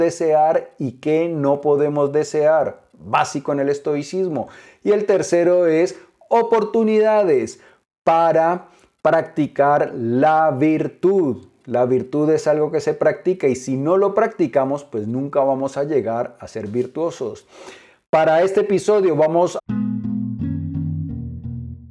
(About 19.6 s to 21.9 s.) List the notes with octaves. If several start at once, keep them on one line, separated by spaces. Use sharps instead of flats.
A#2 G#3 B3
A#2 G#3 B3
F#2 D#3 A#3 C#4
F#2 D#3 A#3 C#4
E2 B2 A#3
E2 B2 A#3